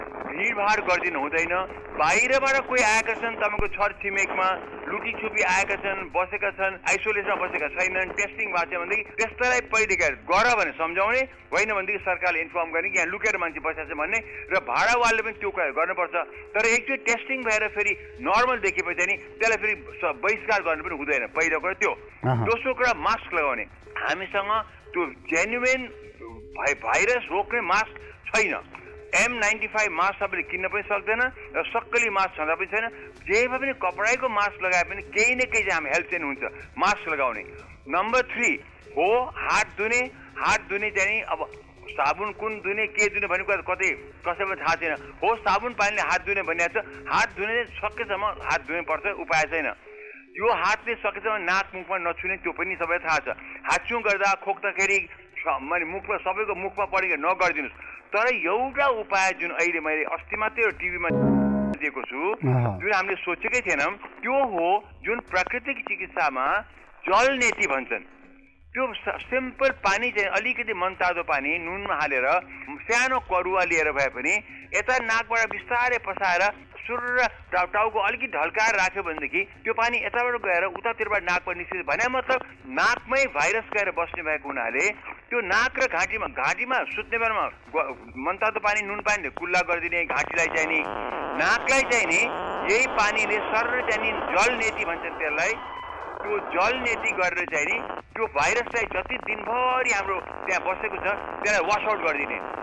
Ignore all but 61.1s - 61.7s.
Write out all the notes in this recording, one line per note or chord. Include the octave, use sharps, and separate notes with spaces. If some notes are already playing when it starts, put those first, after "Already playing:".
Already playing: C#3 G#3 B4 D#5
C#2